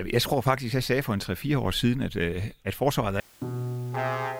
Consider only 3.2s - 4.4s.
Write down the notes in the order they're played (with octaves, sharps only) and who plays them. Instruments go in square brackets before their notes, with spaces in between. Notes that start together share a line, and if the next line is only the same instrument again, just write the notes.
[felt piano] B2
[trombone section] C3 G#4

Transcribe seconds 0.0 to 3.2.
Jeg tror faktisk, jeg sagde for en 3-4 år siden, at, øh, at forsvaret er